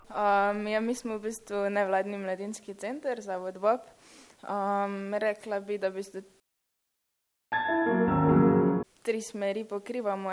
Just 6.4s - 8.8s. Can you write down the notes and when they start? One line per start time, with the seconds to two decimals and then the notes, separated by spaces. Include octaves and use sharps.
7.52 A5 G#6 A6
7.68 E4
7.86 F#3 A#3
8.07 G#1 D#2 C#4 A#4 E6
8.27 C#3 F3 F#3 A#3